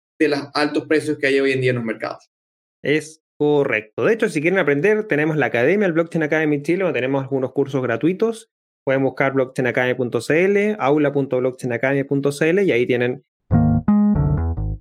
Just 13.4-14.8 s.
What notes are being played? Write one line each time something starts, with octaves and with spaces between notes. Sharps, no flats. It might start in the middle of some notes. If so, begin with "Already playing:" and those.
D1 G#2 D#3 A#3
G#3
F#1 C2 F#2 D3
E2
G#1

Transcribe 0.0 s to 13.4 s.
de los altos precios que hay hoy en día en los mercados. Es correcto. De hecho, si quieren aprender, tenemos la academia, el Blockchain Academy Chile, donde tenemos algunos cursos gratuitos. Pueden buscar blockchainacademy.cl, aula.blockchainacademy.cl y ahí tienen